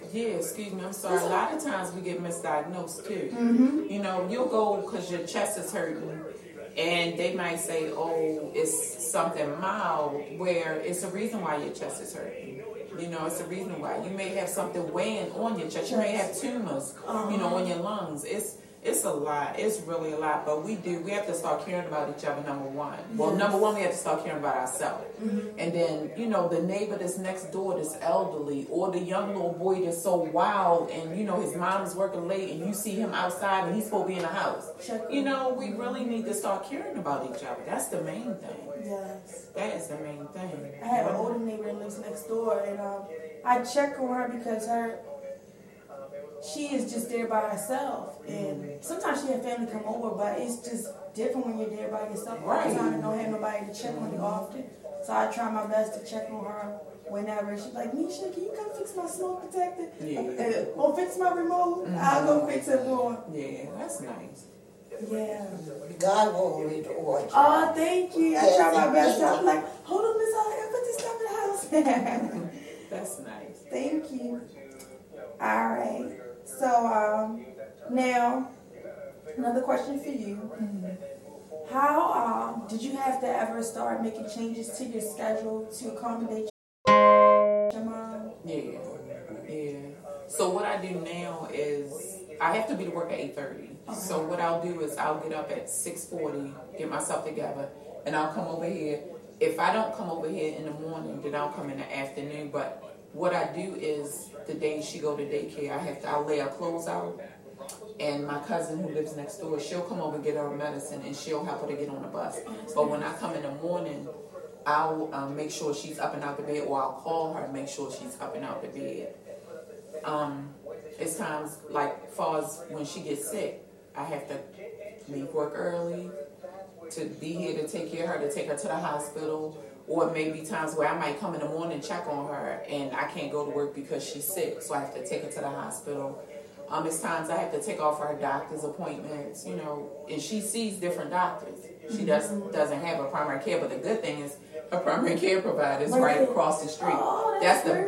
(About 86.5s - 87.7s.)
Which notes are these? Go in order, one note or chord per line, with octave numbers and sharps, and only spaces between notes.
G#3 C5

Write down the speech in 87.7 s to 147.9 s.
your mom? Yeah, yeah. So what I do now is I have to be to work at eight thirty. So what I'll do is I'll get up at six forty, get myself together, and I'll come over here. If I don't come over here in the morning, then I'll come in the afternoon. But what I do is the day she go to daycare, I have to I'll lay her clothes out. And my cousin who lives next door, she'll come over and get her medicine, and she'll help her to get on the bus. But when I come in the morning, I'll um, make sure she's up and out the bed, or I'll call her and make sure she's up and out the bed. Um, it's times like far as when she gets sick, I have to leave work early to be here to take care of her, to take her to the hospital. Or maybe times where I might come in the morning check on her and I can't go to work because she's sick, so I have to take her to the hospital. Um, it's times I have to take off her doctor's appointments, you know, and she sees different doctors. She doesn't doesn't have a primary care, but the good thing is her primary care provider is right across the street. Oh, that's that's the perfect.